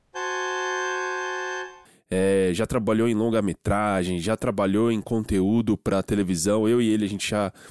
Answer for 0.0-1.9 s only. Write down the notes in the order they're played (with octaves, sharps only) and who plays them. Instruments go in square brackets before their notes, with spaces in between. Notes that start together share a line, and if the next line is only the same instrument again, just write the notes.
[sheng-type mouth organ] F#4 C5 G#5 A5 G6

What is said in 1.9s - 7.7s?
é, já trabalhou em longa-metragem, já trabalhou em conteúdo para televisão. Eu e ele, a gente já